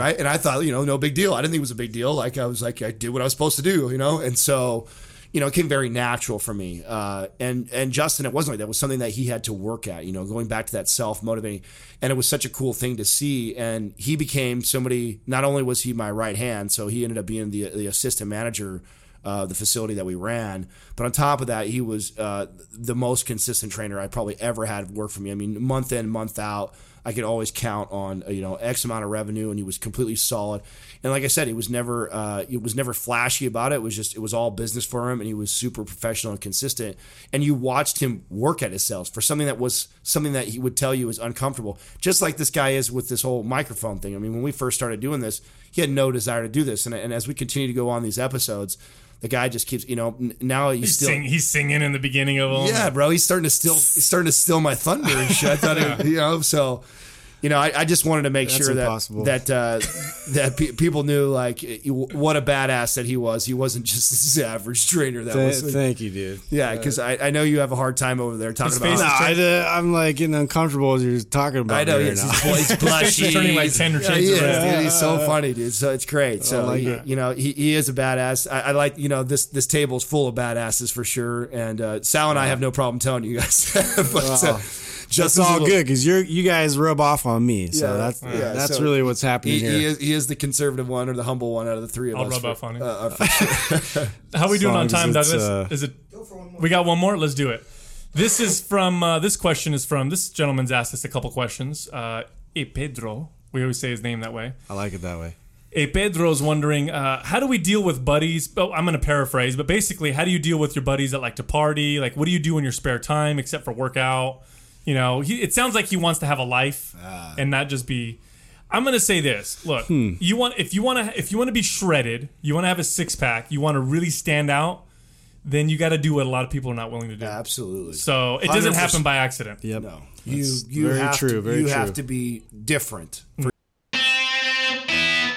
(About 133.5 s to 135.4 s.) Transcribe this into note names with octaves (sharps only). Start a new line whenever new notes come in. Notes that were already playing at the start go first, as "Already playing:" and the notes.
C4
B3 E4